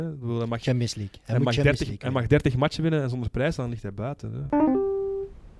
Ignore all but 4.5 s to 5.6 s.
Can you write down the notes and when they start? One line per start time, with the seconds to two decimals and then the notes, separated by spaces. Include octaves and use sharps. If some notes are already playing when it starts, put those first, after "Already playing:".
4.53 D4
4.60 D#4
4.67 C4
4.75 G4